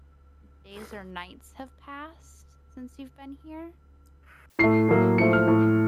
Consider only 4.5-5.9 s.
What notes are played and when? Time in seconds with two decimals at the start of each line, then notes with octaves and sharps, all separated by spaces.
4.59 A2 A3 C7
4.89 A2 F#3 A#3
5.18 A2 F3 A3 C#7
5.33 F6
5.48 A2 A3